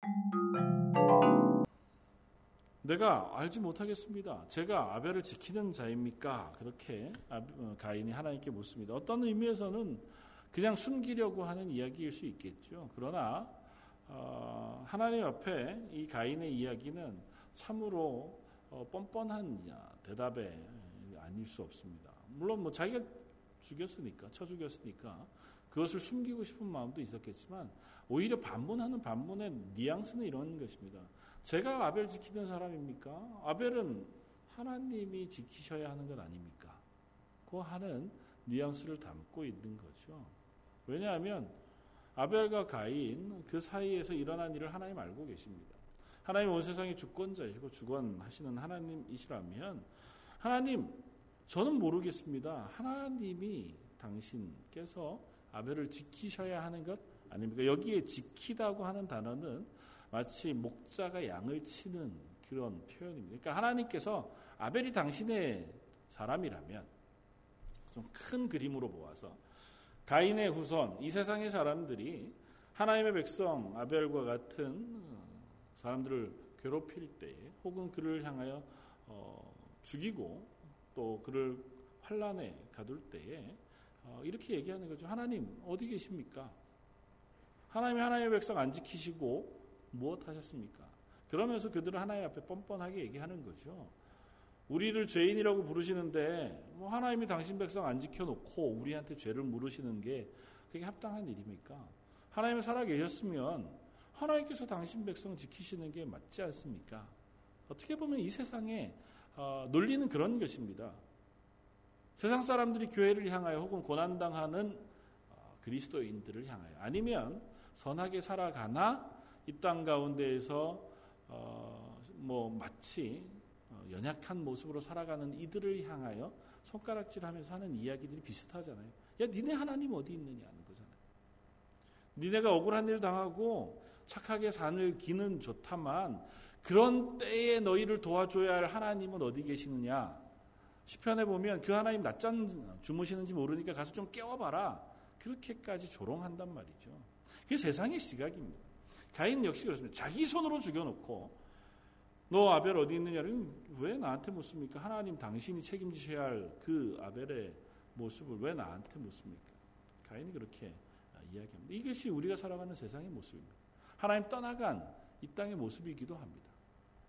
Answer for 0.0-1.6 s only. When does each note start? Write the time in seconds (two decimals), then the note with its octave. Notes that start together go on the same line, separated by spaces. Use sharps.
0.03 G3 G#3
0.32 F4 D#6
0.54 C3 E3 F3 G3
0.94 D4 G#4 B4 C#5 F5 A5
1.08 B4 E5 F5 G5 B5 C6
1.22 G#3 A#3 C4 D4 D#4 F#4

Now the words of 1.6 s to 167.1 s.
내가 알지 못하겠습니다. 제가 아벨을 지키는 자입니까? 그렇게 어, 가인이 하나님께 묻습니다. 어떤 의미에서는 그냥 숨기려고 하는 이야기일 수 있겠죠. 그러나 어, 하나님 앞에 이 가인의 이야기는 참으로 어, 뻔뻔한 대답에 아닐 수 없습니다. 물론 뭐 자기가 죽였으니까 쳐 죽였으니까 그것을 숨기고 싶은 마음도 있었겠지만 오히려 반문하는 반문의 뉘앙스는 이런 것입니다. 제가 아벨 지키는 사람입니까? 아벨은 하나님이 지키셔야 하는 것 아닙니까? 그 하는 뉘앙스를 담고 있는 거죠. 왜냐하면 아벨과 가인 그 사이에서 일어난 일을 하나님 알고 계십니다. 하나님 온 세상의 주권자이시고 주권하시는 하나님이시라면 하나님 저는 모르겠습니다. 하나님이 당신께서 아벨을 지키셔야 하는 것 아닙니까? 여기에 지키다고 하는 단어는 마치 목자가 양을 치는 그런 표현입니다. 그러니까 하나님께서 아벨이 당신의 사람이라면 좀 큰 그림으로 보아서 가인의 후손, 이 세상의 사람들이 하나님의 백성 아벨과 같은 사람들을 괴롭힐 때에 혹은 그를 향하여 어, 죽이고 또 그를 환란에 가둘 때에 어, 이렇게 얘기하는 거죠. 하나님 어디 계십니까? 하나님이 하나님의 백성 안 지키시고 무엇 하셨습니까? 그러면서 그들은 하나님 앞에 뻔뻔하게 얘기하는 거죠. 우리를 죄인이라고 부르시는데 뭐 하나님이 당신 백성 안 지켜놓고 우리한테 죄를 물으시는 게 그게 합당한 일입니까? 하나님이 살아 계셨으면 하나님께서 당신 백성 지키시는 게 맞지 않습니까? 어떻게 보면 이 세상에 어, 논리는 그런 것입니다. 세상 사람들이 교회를 향하여 혹은 고난당하는 어, 그리스도인들을 향하여 아니면 선하게 살아가나 이 땅 가운데에서 어, 뭐 마치 어, 연약한 모습으로 살아가는 이들을 향하여 손가락질하면서 하는 이야기들이 비슷하잖아요. 야, 니네 하나님 어디 있느냐는 거잖아요. 니네가 억울한 일 당하고 착하게 산을 기는 좋다만 그런 때에 너희를 도와줘야 할 하나님은 어디 계시느냐? 시편에 보면 그 하나님 낮잠 주무시는지 모르니까 가서 좀 깨워봐라. 그렇게까지 조롱한단 말이죠. 그게 세상의 시각입니다. 가인 역시 그렇습니다. 자기 손으로 죽여놓고 너 아벨 어디 있느냐를 왜 나한테 묻습니까? 하나님 당신이 책임지셔야 할 그 아벨의 모습을 왜 나한테 묻습니까? 가인이 그렇게 이야기합니다. 이것이 우리가 살아가는 세상의 모습입니다. 하나님 떠나간 이 땅의 모습이기도 합니다.